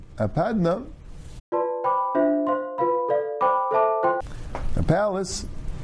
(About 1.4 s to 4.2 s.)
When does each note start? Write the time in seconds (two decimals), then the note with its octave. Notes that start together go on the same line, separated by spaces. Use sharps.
1.52 F4 B4 D5 A5 C6
1.84 C5 G5 B5 D6
2.15 D4 F4 C5 E5
2.47 C5 F5 C6
2.78 F4 B4 F5 B5
3.09 A4 D5 F5
3.41 C5 G5 B5 D6
3.71 A4 C5 E5 A5 D6
4.03 F4 C5 G5 C6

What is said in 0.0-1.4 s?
A Padna,